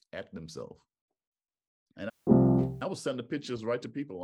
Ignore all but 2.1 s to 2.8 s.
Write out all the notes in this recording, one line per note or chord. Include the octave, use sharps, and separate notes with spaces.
C2 C3 F3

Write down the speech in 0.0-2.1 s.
at themselves. And